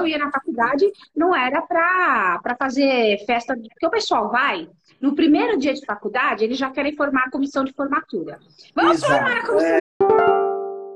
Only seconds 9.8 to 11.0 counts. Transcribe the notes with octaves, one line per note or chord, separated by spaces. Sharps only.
G4
A4
F5
G4